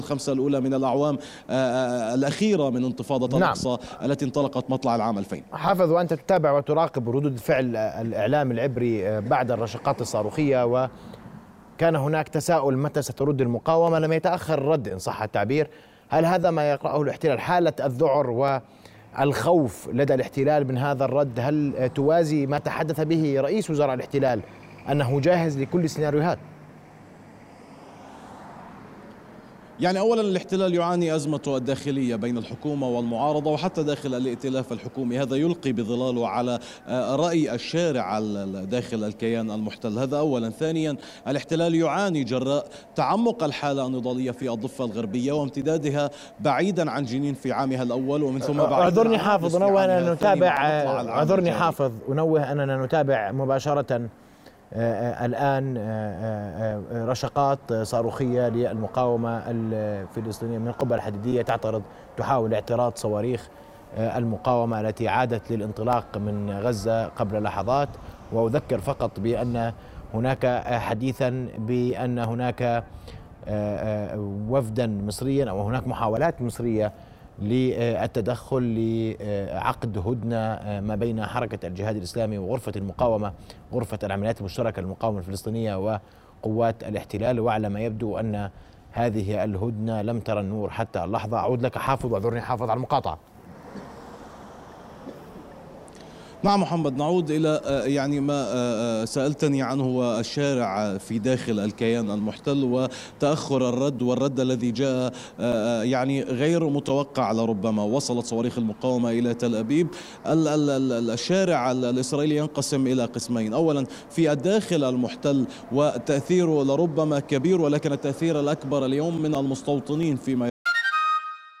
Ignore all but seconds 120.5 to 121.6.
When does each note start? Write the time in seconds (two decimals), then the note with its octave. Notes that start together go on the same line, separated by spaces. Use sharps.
120.66 F6
120.74 A#6
120.83 G6
120.92 D#6